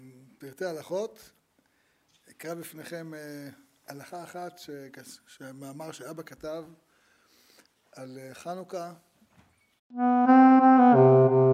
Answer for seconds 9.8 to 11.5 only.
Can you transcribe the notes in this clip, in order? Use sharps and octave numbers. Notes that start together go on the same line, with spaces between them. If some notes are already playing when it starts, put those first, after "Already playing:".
B3
C4
C4
B3
C3
C3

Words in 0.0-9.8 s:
פרטי הלכות, אקרא בפניכם אה, הלכה אחת שמאמר שאבא כתב על חנוכה